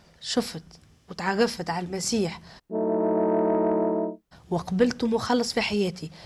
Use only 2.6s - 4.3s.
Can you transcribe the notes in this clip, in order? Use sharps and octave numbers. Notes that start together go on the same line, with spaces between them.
F#3 A3 D#4 E4